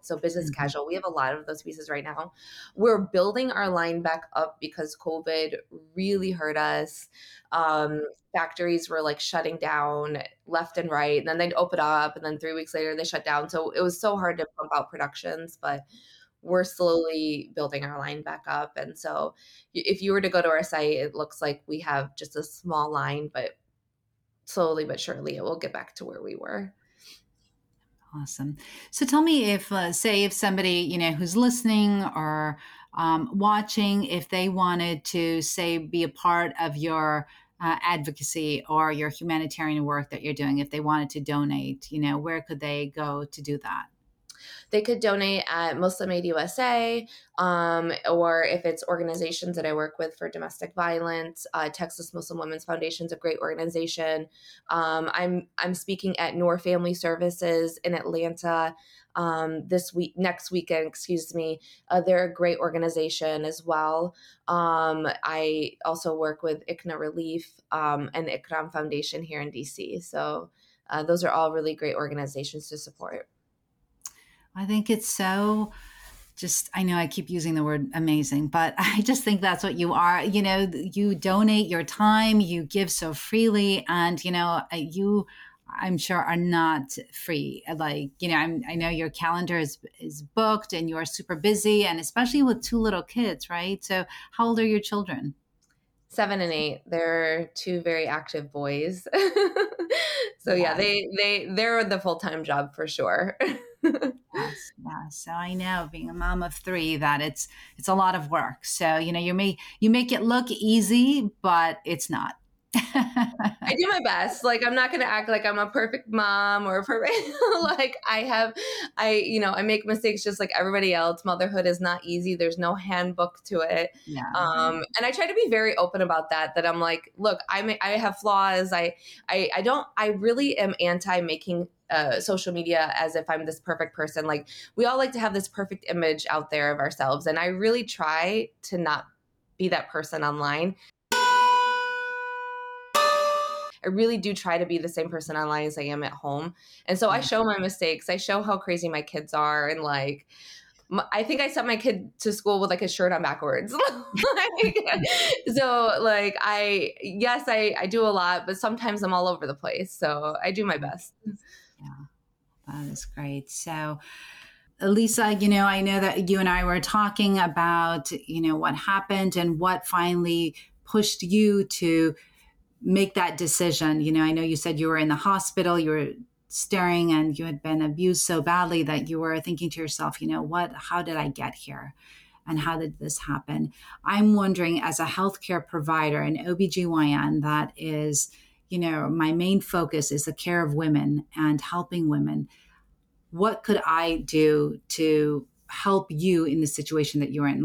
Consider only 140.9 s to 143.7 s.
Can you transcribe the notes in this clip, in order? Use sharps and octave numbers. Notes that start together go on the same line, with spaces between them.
B4
D5 D#6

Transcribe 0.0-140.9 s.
So business mm-hmm. casual. We have a lot of those pieces right now. We're building our line back up because COVID really hurt us. Um, factories were like shutting down left and right, and then they'd open up, and then three weeks later they shut down. So it was so hard to pump out productions, but we're slowly building our line back up. And so if you were to go to our site, it looks like we have just a small line, but slowly but surely it will get back to where we were. Awesome. So tell me if, uh, say, if somebody, you know, who's listening or um, watching, if they wanted to, say, be a part of your uh, advocacy or your humanitarian work that you're doing, if they wanted to donate, you know, where could they go to do that? They could donate at Muslim Aid USA, um, or if it's organizations that I work with for domestic violence, uh, Texas Muslim Women's Foundation is a great organization. Um, I'm I'm speaking at Noor Family Services in Atlanta um, this week, next weekend, excuse me. Uh, they're a great organization as well. Um, I also work with ICNA Relief um, and Ikram Foundation here in DC. So uh, those are all really great organizations to support. I think it's so just I know I keep using the word amazing, but I just think that's what you are. You know, you donate your time, you give so freely, and you know, uh, you I'm sure are not free. Like, you know, I'm, i know your calendar is is booked and you are super busy and especially with two little kids, right? So, how old are your children? Seven and eight. They're two very active boys. so yeah, they they they're the full time job for sure. yes, yes. So I know being a mom of three that it's it's a lot of work. So you know you may you make it look easy, but it's not. I do my best. Like I'm not going to act like I'm a perfect mom or perfect. like I have, I you know I make mistakes just like everybody else. Motherhood is not easy. There's no handbook to it. Yeah. Um, and I try to be very open about that. That I'm like, look, I may, I have flaws. I I I don't. I really am anti making uh, social media as if I'm this perfect person. Like we all like to have this perfect image out there of ourselves, and I really try to not be that person online.